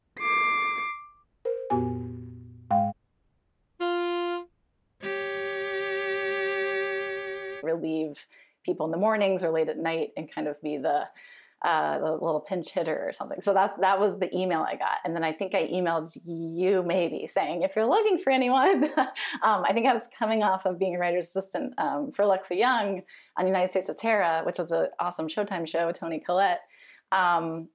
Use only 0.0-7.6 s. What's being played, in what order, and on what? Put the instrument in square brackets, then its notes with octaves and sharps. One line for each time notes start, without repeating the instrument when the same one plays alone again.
[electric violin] D6 C7
[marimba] A#4 C5
F2 A#2 B3 F#4 G4 G#5
G#2 G#3 F5 G5
[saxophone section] F4
[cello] G4 C#5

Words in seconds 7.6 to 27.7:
relieve people in the mornings or late at night and kind of be the uh, the little pinch hitter or something. So that that was the email I got, and then I think I emailed you maybe saying if you're looking for anyone. um, I think I was coming off of being a writer's assistant um, for Alexa Junge on United States of Tara, which was an awesome Showtime show with Toni Collette, um,